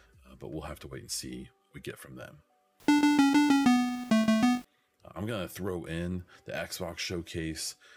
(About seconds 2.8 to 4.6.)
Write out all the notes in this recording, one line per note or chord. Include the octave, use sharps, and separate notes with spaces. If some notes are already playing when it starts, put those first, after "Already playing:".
D4
D4
C#4
D4
C#4
B3
A3
A3
B3